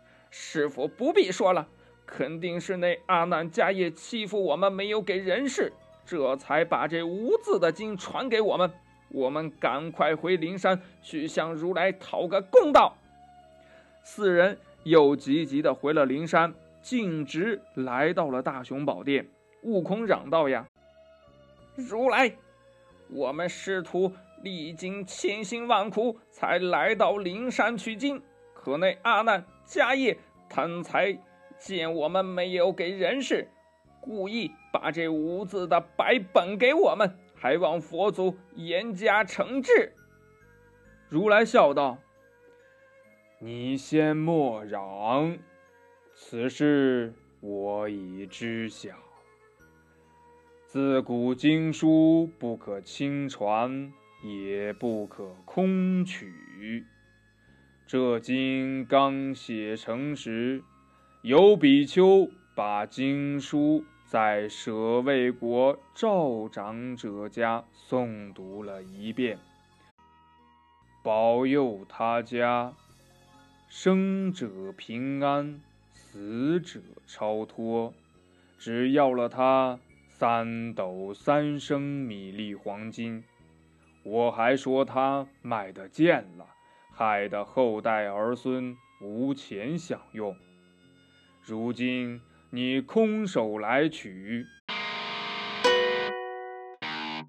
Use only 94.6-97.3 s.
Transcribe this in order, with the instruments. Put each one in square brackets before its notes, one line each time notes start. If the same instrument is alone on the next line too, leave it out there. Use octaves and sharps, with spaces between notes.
[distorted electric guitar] G#3 A#3
[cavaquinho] F#4 B4
[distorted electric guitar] D#2